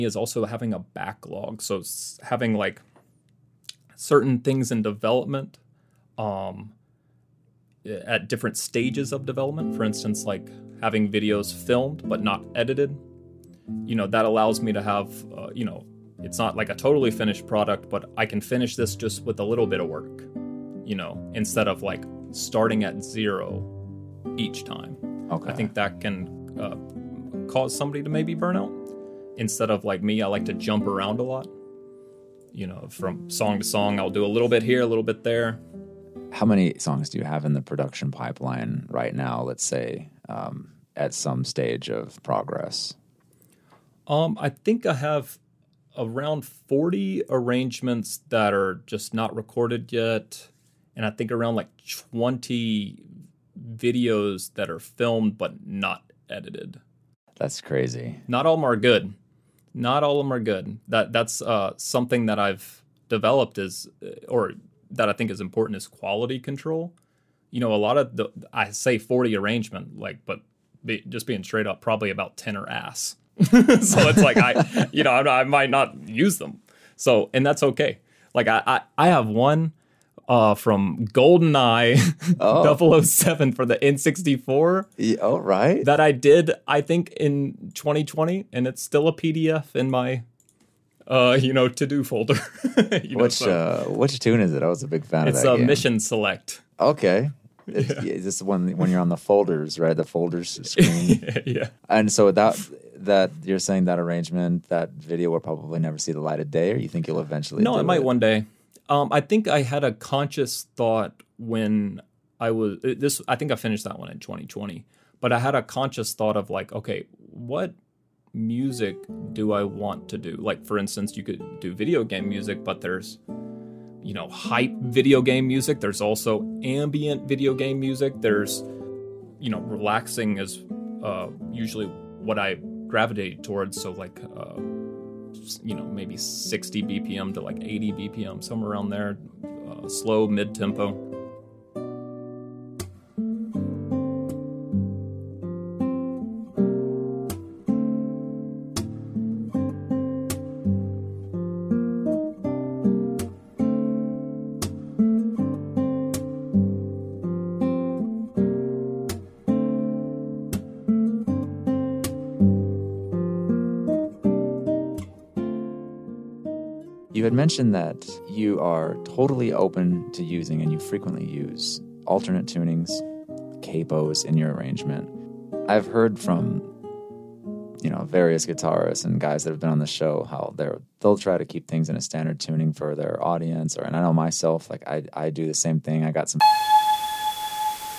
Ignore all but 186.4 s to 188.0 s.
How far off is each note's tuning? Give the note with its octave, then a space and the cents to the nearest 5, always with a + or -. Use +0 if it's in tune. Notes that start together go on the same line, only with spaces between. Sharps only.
G#5 +45